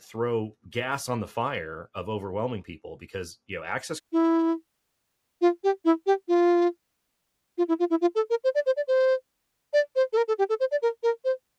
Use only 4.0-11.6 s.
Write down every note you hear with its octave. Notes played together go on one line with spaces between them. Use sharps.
E4
F4
G4
E4
G4
F4
F4
E4
F4
E4
F4
A4
A#4
C5
D5
C5
D5
C5
D5
C5
A4
A#4
A4
G4
A4
C5
D5
A#4
A#4
C5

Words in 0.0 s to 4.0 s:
throw gas on the fire of overwhelming people because you know access